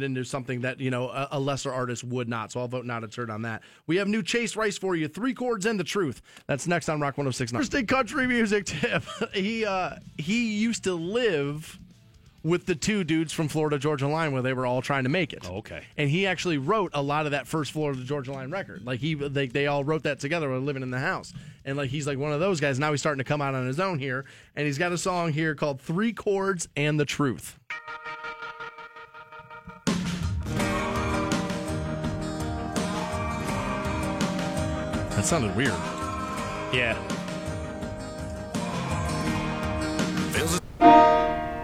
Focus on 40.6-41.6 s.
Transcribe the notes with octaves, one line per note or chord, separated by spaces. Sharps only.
D#3 A#3 D#4 F4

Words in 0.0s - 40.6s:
into something that, you know, a, a lesser artist would not. So I'll vote not a turd on that. We have new Chase Rice for you, Three Chords and the Truth. That's next on Rock 1069. First day country music tip. he, uh, he used to live with the two dudes from Florida Georgia Line where they were all trying to make it. Oh, okay. And he actually wrote a lot of that first Florida Georgia Line record. Like he they, they all wrote that together while living in the house. And like he's like one of those guys. Now he's starting to come out on his own here. And he's got a song here called Three Chords and the Truth. That sounded weird. Yeah. Feels